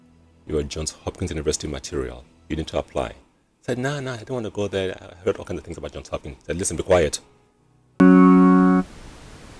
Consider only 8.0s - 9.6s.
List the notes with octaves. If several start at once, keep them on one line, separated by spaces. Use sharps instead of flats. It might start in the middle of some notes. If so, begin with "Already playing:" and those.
Already playing: F#3 C#4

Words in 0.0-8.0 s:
you are Johns Hopkins University material. You need to apply." I said, "Nah, nah, I don't want to go there. I heard all kinds of things about Johns Hopkins." I said, "Listen, be quiet.